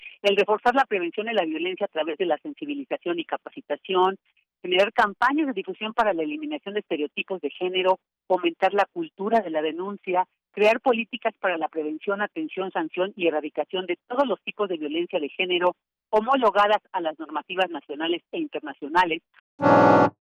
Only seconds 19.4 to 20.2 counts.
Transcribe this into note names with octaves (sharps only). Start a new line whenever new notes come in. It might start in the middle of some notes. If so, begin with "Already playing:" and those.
G#2 B2 E3 F#3 C#4 D4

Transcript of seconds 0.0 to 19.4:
el reforzar la prevención de la violencia a través de la sensibilización y capacitación, generar campañas de difusión para la eliminación de estereotipos de género, fomentar la cultura de la denuncia, crear políticas para la prevención, atención, sanción y erradicación de todos los tipos de violencia de género homologadas a las normativas nacionales e internacionales,